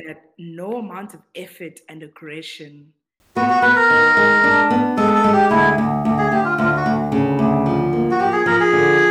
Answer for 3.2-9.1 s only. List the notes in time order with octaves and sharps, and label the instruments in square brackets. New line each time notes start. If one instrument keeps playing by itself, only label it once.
[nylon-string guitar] B3 [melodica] F#4
[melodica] F#4
[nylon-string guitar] B3 [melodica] B4
[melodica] A#4
[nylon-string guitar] D#3
G#3
D4
B3
[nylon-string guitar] G#3 [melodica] A4
[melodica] A4
[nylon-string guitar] G#3
[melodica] G4
[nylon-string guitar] D2 [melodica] E4
[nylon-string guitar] D2
D2
[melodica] G#4
[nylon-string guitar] D2 [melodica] G4
[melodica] F4
[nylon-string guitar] D2 [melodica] F4
[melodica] F#4
[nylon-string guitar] D2
C#3
D2
F3
A#3
[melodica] F#4
[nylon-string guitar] F3 [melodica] G4
[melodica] G#4
[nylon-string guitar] F3 [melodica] A#4
[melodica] G#4
[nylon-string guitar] D3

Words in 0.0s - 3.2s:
That no amount of effort and aggression